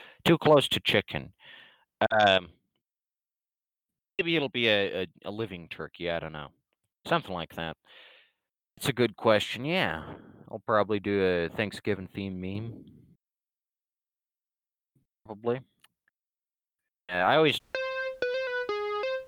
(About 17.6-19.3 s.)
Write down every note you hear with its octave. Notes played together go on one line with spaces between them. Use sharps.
C5
B4
C5
B4
G#4
C5